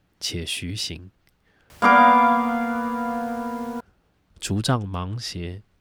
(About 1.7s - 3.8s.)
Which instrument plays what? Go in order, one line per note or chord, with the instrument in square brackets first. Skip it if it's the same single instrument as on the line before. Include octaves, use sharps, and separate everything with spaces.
[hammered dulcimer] A#3 B3 F5 D6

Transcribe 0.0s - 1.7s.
且徐行。